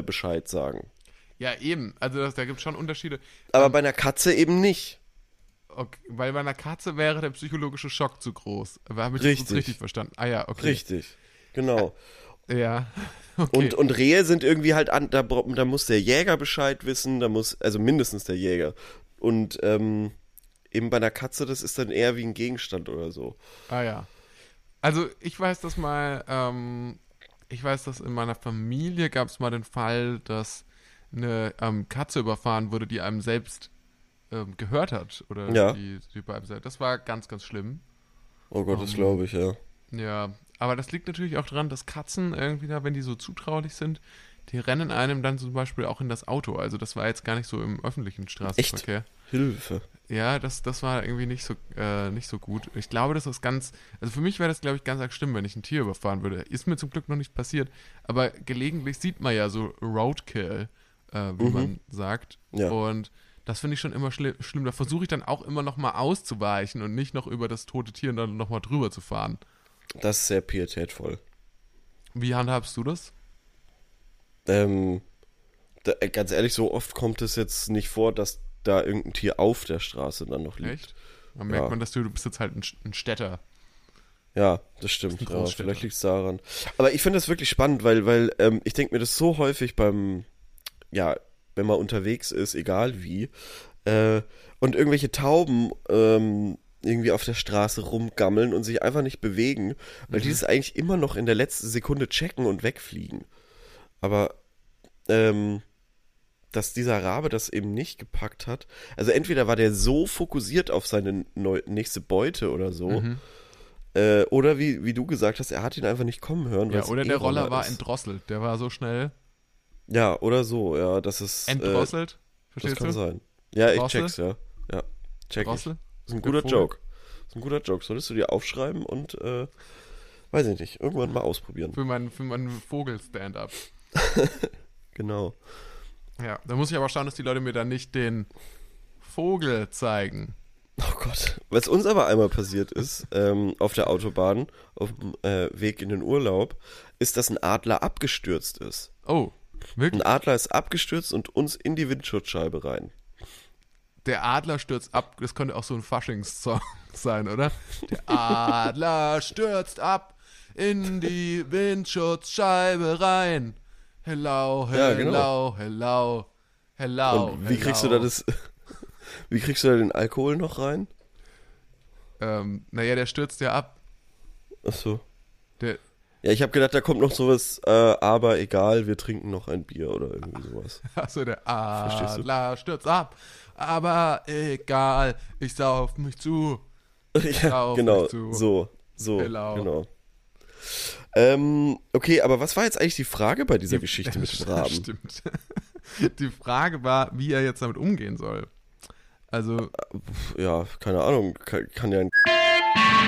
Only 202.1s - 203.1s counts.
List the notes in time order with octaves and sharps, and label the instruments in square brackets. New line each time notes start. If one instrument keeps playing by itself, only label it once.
[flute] G#6
[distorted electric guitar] F4 [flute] E5
[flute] A5
[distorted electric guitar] G3 A3 [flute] C#6
[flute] C#6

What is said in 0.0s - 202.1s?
Bescheid sagen. Ja, eben. Also das, da gibt es schon Unterschiede. Aber bei einer Katze eben nicht. Okay, weil bei einer Katze wäre der psychologische Schock zu groß. Aber habe ich Richtig. richtig verstanden? Ah ja, okay. Richtig. Genau. Ja. Okay. Und, und Rehe sind irgendwie halt an, da, da muss der Jäger Bescheid wissen, da muss, also mindestens der Jäger. Und ähm, eben bei einer Katze, das ist dann eher wie ein Gegenstand oder so. Ah ja. Also ich weiß das mal, ähm, ich weiß, dass in meiner Familie gab es mal den Fall, dass eine ähm, Katze überfahren wurde, die einem selbst ähm, gehört hat. Oder Ja. die, die bei einem selbst. Das war ganz, ganz schlimm. Oh Gott, das Um, glaube ich, ja. Ja, aber das liegt natürlich auch daran, dass Katzen irgendwie da, wenn die so zutraulich sind, die rennen einem dann zum Beispiel auch in das Auto. Also das war jetzt gar nicht so im öffentlichen Straßenverkehr. Hilfe. Ja, das, das war irgendwie nicht so, äh, nicht so gut. Ich glaube, das ist ganz, also für mich wäre das, glaube ich, ganz arg schlimm, wenn ich ein Tier überfahren würde. Ist mir zum Glück noch nicht passiert, aber gelegentlich sieht man ja so Roadkill, äh, wie Mhm. man sagt. Ja. Und das finde ich schon immer schli schlimm. Da versuche ich dann auch immer noch mal auszuweichen und nicht noch über das tote Tier dann noch mal drüber zu fahren. Das ist sehr pietätvoll. Wie handhabst du das? Ähm, da, äh, ganz ehrlich, so oft kommt es jetzt nicht vor, dass da irgendein Tier auf der Straße dann noch liegt. Echt? Dann merkt Ja. man, dass du, du bist jetzt halt ein, ein Städter. Ja, das stimmt. ein Ja, vielleicht liegt es daran. Aber ich finde das wirklich spannend, weil, weil ähm, ich denke mir das so häufig beim, ja, wenn man unterwegs ist, egal wie, äh, und irgendwelche Tauben ähm, irgendwie auf der Straße rumgammeln und sich einfach nicht bewegen, weil die das eigentlich immer noch in der letzten Sekunde checken und wegfliegen. Aber ähm, dass dieser Rabe das eben nicht gepackt hat. Also entweder war der so fokussiert auf seine neu nächste Beute oder so, Mhm. äh, oder wie, wie du gesagt hast, er hat ihn einfach nicht kommen hören. Ja, oder der Roller war ist. entdrosselt. Der war so schnell Ja, oder so, ja, das ist. Äh, entdrosselt. das Verstehst kann du? sein. Ja, ich Drossel? check's, ja. Ja, check ich. Drossel? Das ist ein guter Vogel? Joke. Das ist ein guter Joke. Solltest du dir aufschreiben und, äh, weiß ich nicht, irgendwann mal ausprobieren. Für meinen für meinen Vogel-Stand-up. Genau. Ja, da muss ich aber schauen, dass die Leute mir dann nicht den Vogel zeigen. Oh Gott. Was uns aber einmal passiert ist, ähm, auf der Autobahn, auf dem äh, Weg in den Urlaub, ist, dass ein Adler abgestürzt ist. Oh, wirklich? Ein Adler ist abgestürzt und uns in die Windschutzscheibe rein. Der Adler stürzt ab. Das könnte auch so ein Faschingssong sein, oder? Der Adler stürzt ab in die Windschutzscheibe rein. Hello, hello, Ja, genau. hello, hello. Und wie kriegst du da das, wie kriegst du da den Alkohol noch rein? Ähm, naja, der stürzt ja ab. Ach so. Der, Ja, ich habe gedacht, da kommt noch sowas, äh, aber egal, wir trinken noch ein Bier oder irgendwie sowas. also der? Adler stürzt ab. Aber egal, ich sauf mich zu. ja, auf genau, mich zu. so, so, Hello. genau. Ähm, okay, aber was war jetzt eigentlich die Frage bei dieser Geschichte mit dem Raben? Stimmt. Die Frage war, wie er jetzt damit umgehen soll. Also, Ja, keine Ahnung, kann, kann ja ein